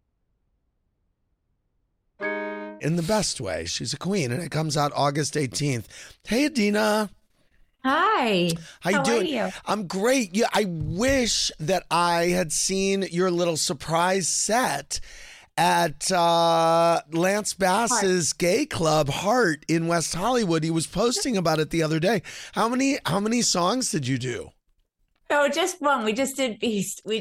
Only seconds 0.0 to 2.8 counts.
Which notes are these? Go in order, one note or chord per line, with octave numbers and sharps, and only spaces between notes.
G#3 D#4 G4 G#6 C#7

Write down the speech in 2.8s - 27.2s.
in the best way. She's a queen, and it comes out August 18th. Hey, Idina. Hi. How you How doing? are you? I'm great. Yeah, I wish that I had seen your little surprise set at uh, Lance Bass's gay club Heart in West Hollywood. He was posting about it the other day. How many how many songs did you do? Oh, just one. We just did Beast. We